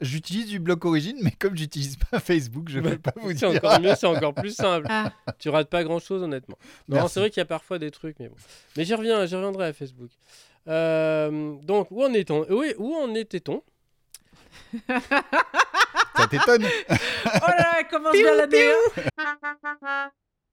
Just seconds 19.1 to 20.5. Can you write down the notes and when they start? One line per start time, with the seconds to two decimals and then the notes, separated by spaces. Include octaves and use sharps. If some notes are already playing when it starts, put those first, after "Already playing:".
19.18 D#4
19.24 D4
19.44 D4
19.64 D4
19.85 C#4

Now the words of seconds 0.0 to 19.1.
J'utilise du bloc origine, mais comme j'utilise pas Facebook, je ne Bah, peux pas vous C'est dire. encore mieux, c'est encore plus simple. Ah. Tu rates pas grand chose, honnêtement. Non, c'est vrai qu'il y a parfois des trucs, mais bon. Mais j'y reviens, j'y reviendrai à Facebook. Euh, donc, où en est-on? Oui, où en était-on? Ça t'étonne Oh là là, elle commence bien l'année hein.